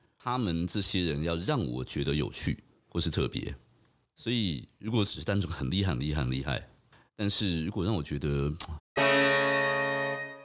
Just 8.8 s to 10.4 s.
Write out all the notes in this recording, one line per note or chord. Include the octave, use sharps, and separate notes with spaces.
C#3 A3 C#4 D#5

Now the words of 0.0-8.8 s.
他们这些人要让我觉得有趣或是特别。所以如果只是单纯很厉害、很厉害、很厉害，但是如果让我觉得。